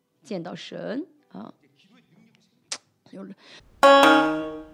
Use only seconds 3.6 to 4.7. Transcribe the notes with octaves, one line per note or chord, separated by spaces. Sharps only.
C#4
D#3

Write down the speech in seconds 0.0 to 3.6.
见到神啊。有了，